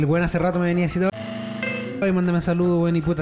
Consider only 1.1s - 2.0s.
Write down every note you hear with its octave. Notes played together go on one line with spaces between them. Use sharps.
A#2 G#3 E5
B4 C5
C4 F#4